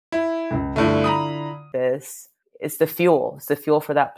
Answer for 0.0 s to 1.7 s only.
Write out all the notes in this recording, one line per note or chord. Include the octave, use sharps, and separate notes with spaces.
E4
C#2
G2 D3 A3 E4 F4
A#5 B5 D#6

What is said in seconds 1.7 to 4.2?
this, it's the fuel. It's the fuel for that